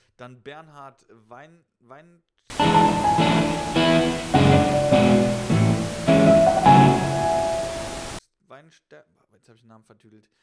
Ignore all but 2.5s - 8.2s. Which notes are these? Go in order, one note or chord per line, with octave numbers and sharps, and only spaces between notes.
E3 G#3 D4 A5
A5
A5
G#5
E3 A3 D4
E3 B3 E4
F#2 C#3 G#3 D4 F#5
D5
D5
B2 G#3 B3 F#4 D5
A2 E3 A3
E3 G#3 C#4 E5
E5
F#5
F#5
C#3 F#3 A3 G#5